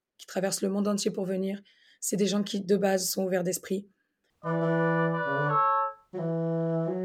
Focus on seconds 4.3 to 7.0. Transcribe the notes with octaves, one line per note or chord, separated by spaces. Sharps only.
E3 B4 D5
E3
B4 D5
C#3
D3
A4 C#5
F#3
E3
F#3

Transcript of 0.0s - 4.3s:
qui traversent le monde entier pour venir, c'est des gens qui, de base, sont ouverts d'esprit.